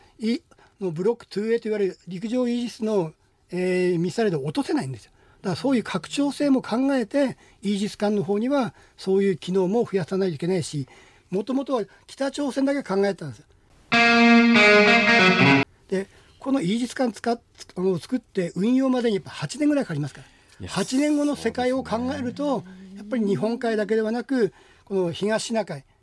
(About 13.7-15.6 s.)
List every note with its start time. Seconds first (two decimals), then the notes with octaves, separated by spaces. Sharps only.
13.93 A#3
14.56 G#3
14.87 A#3
15.09 A#3
15.19 F#3
15.41 C3
15.46 C#3